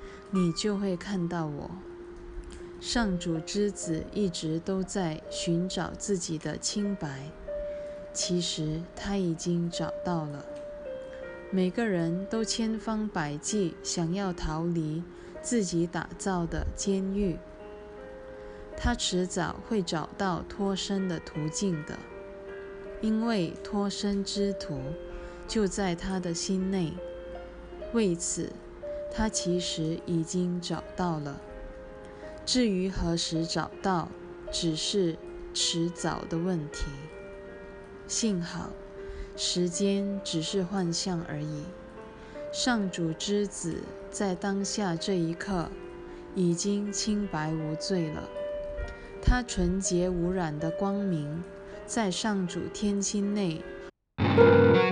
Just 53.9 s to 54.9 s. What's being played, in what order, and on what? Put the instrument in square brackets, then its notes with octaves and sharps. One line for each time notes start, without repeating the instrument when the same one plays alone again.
[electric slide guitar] G2 A#2 C#3
[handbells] A#4 B4
[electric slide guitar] F#3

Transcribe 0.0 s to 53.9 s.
你就会看到我。上主之子一直都在寻找自己的清白，其实他已经找到了。每个人都千方百计想要逃离自己打造的监狱，他迟早会找到脱身的途径的，因为脱身之途就在他的心内。为此，他其实已经找到了。至于何时找到，只是迟早的问题。幸好，时间只是幻象而已。上主之子在当下这一刻已经清白无罪了，他纯洁无染的光明在上主天心内